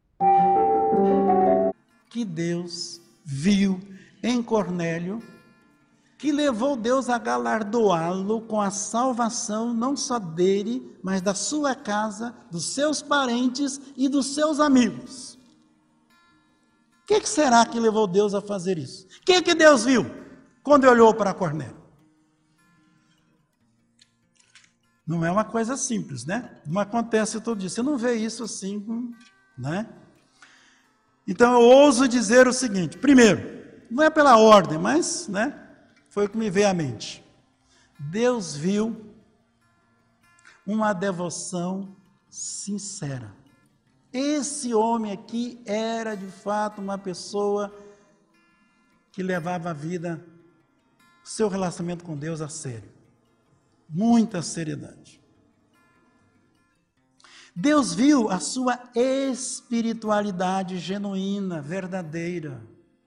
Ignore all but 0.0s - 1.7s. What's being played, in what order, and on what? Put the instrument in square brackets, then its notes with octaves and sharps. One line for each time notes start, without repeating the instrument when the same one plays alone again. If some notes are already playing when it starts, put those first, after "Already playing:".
[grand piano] F#3 [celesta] G5
[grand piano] F#3
A4
A4
G3
C#4
[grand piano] F#4 [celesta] F#5
[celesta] F#5
[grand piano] C#4 [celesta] E5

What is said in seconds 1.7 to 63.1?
que Deus viu em Cornélio, que levou Deus a galardoá-lo com a salvação não só dele, mas da sua casa, dos seus parentes e dos seus amigos. O que, que, será que levou Deus a fazer isso? O que, que Deus viu quando olhou para Cornélio? Não é uma coisa simples, né? Não acontece todo dia. Você não vê isso assim, né? Então eu ouso dizer o seguinte: primeiro, não é pela ordem, mas né, foi o que me veio à mente. Deus viu uma devoção sincera. Esse homem aqui era de fato uma pessoa que levava a vida, seu relacionamento com Deus a sério. Muita seriedade. Deus viu a sua espiritualidade genuína, verdadeira.